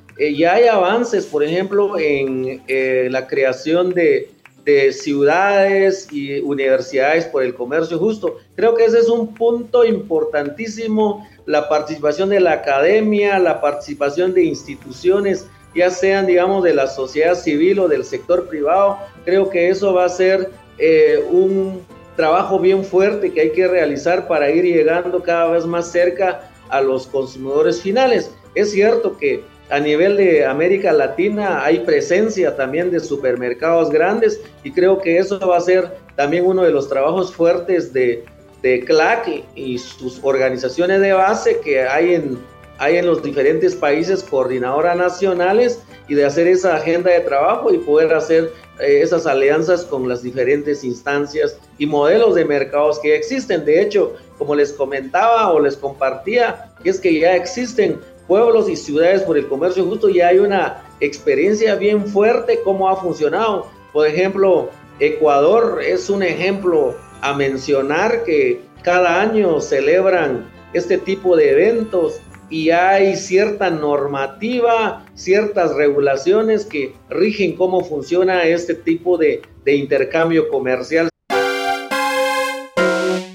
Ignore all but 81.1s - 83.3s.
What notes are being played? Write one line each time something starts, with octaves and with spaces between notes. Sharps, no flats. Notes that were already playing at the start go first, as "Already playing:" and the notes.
C#4 G4 B4 F5 G5
C#4 C5 G#5 C6
F#3 E4 A#4 C5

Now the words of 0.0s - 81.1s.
eh, ya hay avances, por ejemplo, en eh, la creación de de ciudades y universidades por el comercio justo. Creo que ese es un punto importantísimo, la participación de la academia, la participación de instituciones, ya sean, digamos, de la sociedad civil o del sector privado. Creo que eso va a ser eh, un trabajo bien fuerte que hay que realizar para ir llegando cada vez más cerca a los consumidores finales. Es cierto que a nivel de América Latina hay presencia también de supermercados grandes y creo que eso va a ser también uno de los trabajos fuertes de, de CLAC y, sus organizaciones de base que hay en, hay en los diferentes países coordinadoras nacionales y de hacer esa agenda de trabajo y poder hacer eh, esas alianzas con las diferentes instancias y modelos de mercados que existen. De hecho, como les comentaba o les compartía, es que ya existen pueblos y ciudades por el comercio justo ya hay una experiencia bien fuerte cómo ha funcionado. Por ejemplo, Ecuador es un ejemplo a mencionar que cada año celebran este tipo de eventos y hay cierta normativa, ciertas regulaciones que rigen cómo funciona este tipo de, de, intercambio comercial,